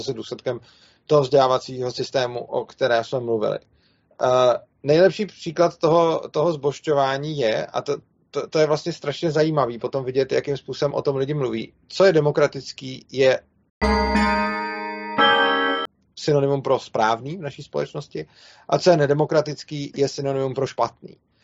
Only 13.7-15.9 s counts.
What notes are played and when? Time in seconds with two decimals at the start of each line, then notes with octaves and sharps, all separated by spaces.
13.82 C2 G#3 A4 A#5 B6 C7
14.15 G#3 D#4 A6 D7
15.18 C#4 D#4 G4 A#4 G#5 E6 G#6 G7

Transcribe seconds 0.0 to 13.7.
zase důsledkem toho vzdělávacího systému, o které jsme mluvili. Uh, nejlepší příklad toho, toho zbošťování je, a to, to, to je vlastně strašně zajímavý potom vidět, jakým způsobem o tom lidi mluví. Co je demokratický, je